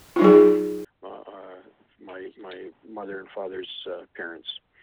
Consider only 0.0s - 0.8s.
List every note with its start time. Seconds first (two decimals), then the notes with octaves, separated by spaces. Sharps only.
0.16 F4
0.19 D#4
0.22 F#3
0.24 G#4